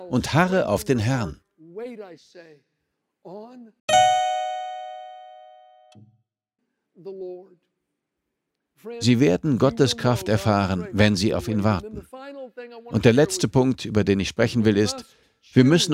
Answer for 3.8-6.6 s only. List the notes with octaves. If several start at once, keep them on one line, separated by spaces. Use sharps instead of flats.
D#5 F#5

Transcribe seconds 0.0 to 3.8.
und harre auf den Herrn.